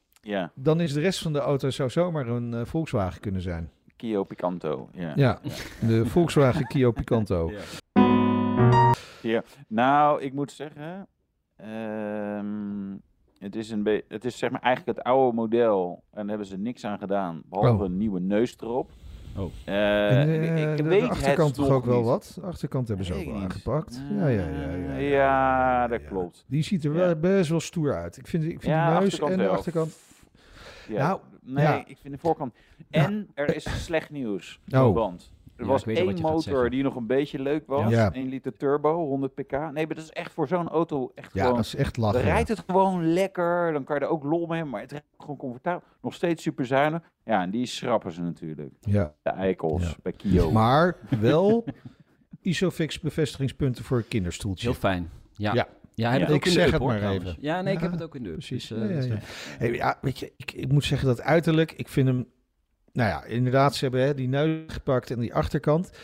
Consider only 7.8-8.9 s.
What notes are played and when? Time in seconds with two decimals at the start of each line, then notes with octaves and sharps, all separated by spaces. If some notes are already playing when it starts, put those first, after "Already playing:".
7.96 G#2 F#3 B3
8.57 B2 A#3
8.72 A#5